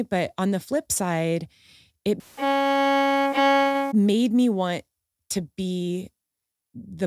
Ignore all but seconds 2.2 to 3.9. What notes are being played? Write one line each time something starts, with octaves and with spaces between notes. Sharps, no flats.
C#4
C#4